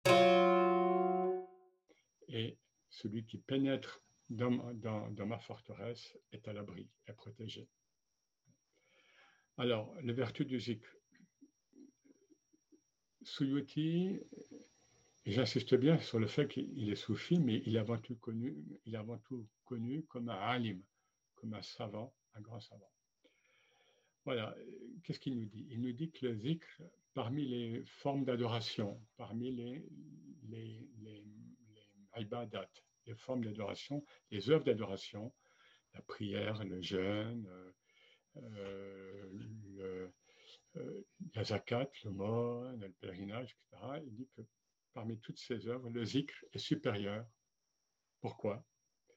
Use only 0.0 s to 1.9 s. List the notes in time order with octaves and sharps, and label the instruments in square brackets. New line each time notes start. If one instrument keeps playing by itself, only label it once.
[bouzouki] F#3 F4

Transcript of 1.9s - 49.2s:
Et celui qui pénètre dans, ma forteresse est à l'abri, est protégé. Alors, les vertus du zikr. Suyuti, j'insiste bien sur le fait qu'il est soufi, mais il est avant tout connu, il est avant tout connu comme un alim, comme un savant, un grand savant. Voilà, qu'est-ce qu'il nous dit? Il nous dit que le zikr, parmi les formes d'adoration, parmi les, les, les, les ibadat, les formes d'adoration, les œuvres d'adoration, la prière, le jeûne, euh, la zakat, le mot, le pèlerinage, etc. Il dit que parmi toutes ces œuvres, le zikr est supérieur. Pourquoi?